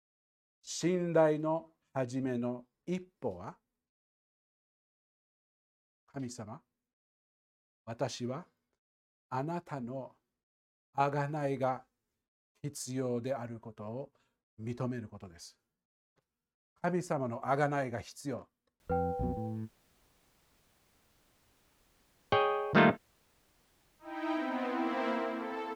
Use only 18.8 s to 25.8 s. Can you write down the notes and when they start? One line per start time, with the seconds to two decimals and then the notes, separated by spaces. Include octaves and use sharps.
18.89 F2 B4 G5
19.19 B1 F2 B2
19.37 A2
22.32 G#4 C#5 D#5 G5
22.75 D#3 G3 A3 A#3 D#4 F4
23.99 D#4 E4 G5
24.34 B3 C4
24.68 A#3 C4 E4
25.32 A4